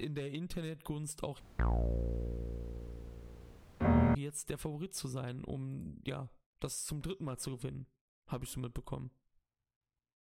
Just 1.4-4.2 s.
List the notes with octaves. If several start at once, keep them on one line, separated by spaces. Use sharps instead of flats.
A#1
E1 D#2